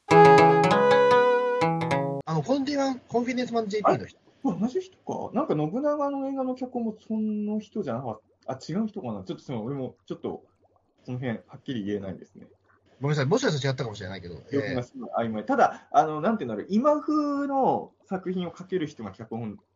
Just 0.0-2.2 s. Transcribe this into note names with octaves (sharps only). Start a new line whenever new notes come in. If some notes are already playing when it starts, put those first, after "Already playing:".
E3 G#4
C#3
E3
F#3
G#3 B4
C#4
B3
E3
B2
C#3